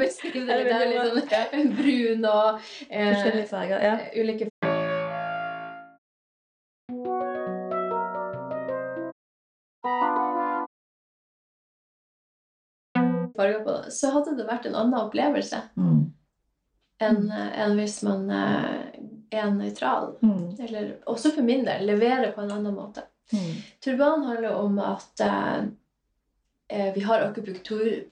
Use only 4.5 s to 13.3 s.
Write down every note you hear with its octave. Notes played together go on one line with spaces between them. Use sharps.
A1 C#5
F5
B3
F#4
C#5
D#5
F#3
E5
A#4
D5
C3
D#5
C5
E4
B3 A#5 B5
D4 F4
B4 D5 F#5
F4
F3 B3